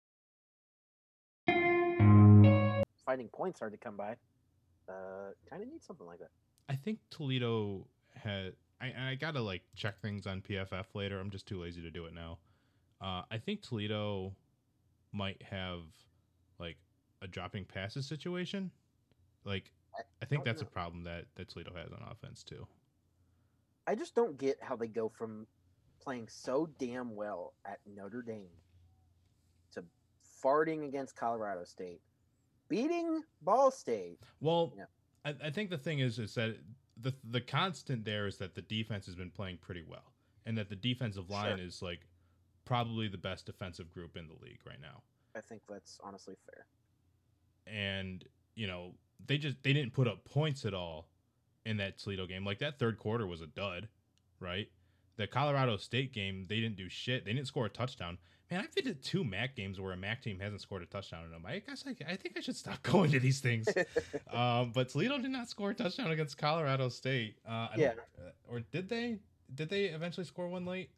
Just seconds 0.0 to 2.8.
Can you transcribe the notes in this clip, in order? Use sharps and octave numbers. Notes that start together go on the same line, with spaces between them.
F4
G#2
C#5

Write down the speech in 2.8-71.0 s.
finding points hard to come by uh kind of need something like that I think Toledo had. I, I gotta like check things on PFF later. I'm just too lazy to do it now. Uh, I think Toledo might have like a dropping passes situation. Like, I think don't that's a problem that that Toledo has on offense too. I just don't get how they go from playing so damn well at Notre Dame farting against Colorado State, beating Ball State. Well, Yeah. I, I think the thing is is that the the constant there is that the defense has been playing pretty well, and that the defensive line Sure. is like probably the best defensive group in the league right now. I think that's honestly fair. and you know they just they didn't put up points at all in that Toledo game. Like that third quarter was a dud, right? The Colorado State game, they didn't do shit. They didn't score a touchdown. Man, I've been to two MAC games where a MAC team hasn't scored a touchdown in them. I guess I, I think I should stop going to these things. um, but Toledo did not score a touchdown against Colorado State. Uh, don't- uh, or did they? Did they eventually score one late?